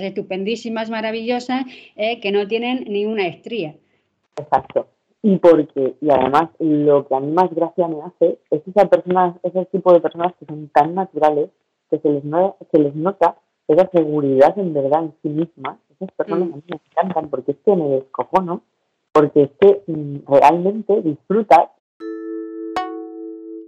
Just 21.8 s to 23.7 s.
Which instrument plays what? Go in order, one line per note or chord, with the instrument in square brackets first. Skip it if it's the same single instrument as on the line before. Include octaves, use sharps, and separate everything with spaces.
[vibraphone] E4 A4
[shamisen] F#4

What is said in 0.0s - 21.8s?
estupendísimas, maravillosas, eh, que no tienen ni una estría. Exacto. Y porque, y además, lo que a mí más gracia me hace es esa persona, ese tipo de personas que son tan naturales que se les, no- se les nota esa seguridad en verdad en sí mismas. Esas personas Mm. a mí me encantan porque es que me descojono, porque es que mm, realmente disfrutas,